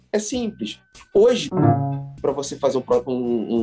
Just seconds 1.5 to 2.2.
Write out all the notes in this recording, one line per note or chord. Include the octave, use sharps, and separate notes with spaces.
F#3
D3
A#2
C#3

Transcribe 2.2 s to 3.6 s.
para você fazer um, um,